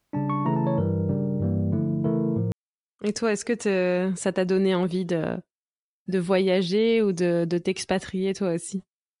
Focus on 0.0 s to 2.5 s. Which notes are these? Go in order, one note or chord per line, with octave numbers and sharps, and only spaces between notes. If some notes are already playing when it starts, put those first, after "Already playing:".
C#3 G3 D4 A5
C#6
C#3 E3 A3 E4 A#5
A5
C#5
G2 E3 G3 A#4
C#3 G3 D4
G2 E3 G3 A#3
D3 F3 A3 E4
C#3 E3 A3 E4 A#4
A2 F3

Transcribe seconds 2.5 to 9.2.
Et toi, est-ce que ça t'a donné envie de de voyager ou de, de t'expatrier toi aussi?